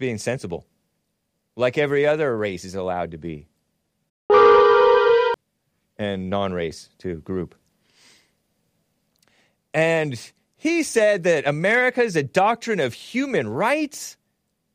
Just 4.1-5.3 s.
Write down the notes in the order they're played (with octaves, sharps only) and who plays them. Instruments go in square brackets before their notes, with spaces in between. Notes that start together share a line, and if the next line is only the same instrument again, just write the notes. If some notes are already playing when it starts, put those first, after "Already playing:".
[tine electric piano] G#4 D6 [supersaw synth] A#4 B4 G6